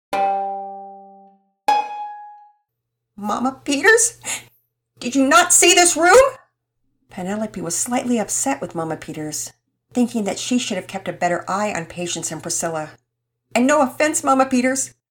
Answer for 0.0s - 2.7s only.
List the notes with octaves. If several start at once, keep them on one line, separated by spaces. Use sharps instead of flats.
G3
G#5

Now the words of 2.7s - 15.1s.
Mama Peters? Did you not see this room? Penelope was slightly upset with Mama Peters, thinking that she should have kept a better eye on Patience and Priscilla. And no offense, Mama Peters,